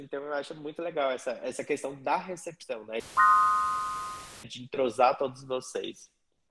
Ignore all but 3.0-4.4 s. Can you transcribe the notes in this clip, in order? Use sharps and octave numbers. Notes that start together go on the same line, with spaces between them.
C6 D#6 F6 F#6 A#6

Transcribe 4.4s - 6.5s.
De entrosar todos vocês.